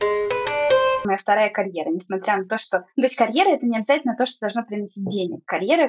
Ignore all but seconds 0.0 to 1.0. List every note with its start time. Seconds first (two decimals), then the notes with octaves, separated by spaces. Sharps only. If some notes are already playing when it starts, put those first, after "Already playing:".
0.01 G#3
0.30 B4
0.47 D4
0.70 C5